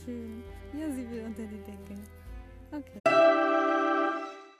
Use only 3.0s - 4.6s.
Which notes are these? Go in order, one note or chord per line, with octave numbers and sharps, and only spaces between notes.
D4 E4 G4 E5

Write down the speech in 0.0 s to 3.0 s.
schön. Ja, sie will unter die Decke. Okay,